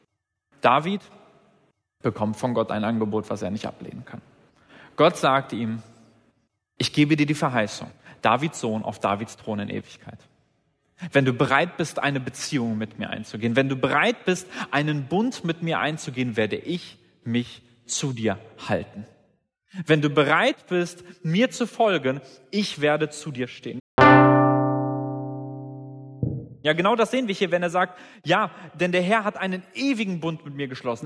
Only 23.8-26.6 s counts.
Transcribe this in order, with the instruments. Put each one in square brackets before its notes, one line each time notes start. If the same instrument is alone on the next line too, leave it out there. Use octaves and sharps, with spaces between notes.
[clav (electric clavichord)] C3 D4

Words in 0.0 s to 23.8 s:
David bekommt von Gott ein Angebot, was er nicht ablehnen kann. Gott sagt ihm, ich gebe dir die Verheißung, Davids Sohn auf Davids Thron in Ewigkeit. Wenn du bereit bist, eine Beziehung mit mir einzugehen, wenn du bereit bist, einen Bund mit mir einzugehen, werde ich mich zu dir halten. Wenn du bereit bist, mir zu folgen, ich werde zu dir stehen.